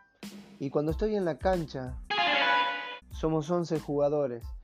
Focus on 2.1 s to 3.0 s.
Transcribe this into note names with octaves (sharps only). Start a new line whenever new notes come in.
G#4
F4
D4
C#4
B4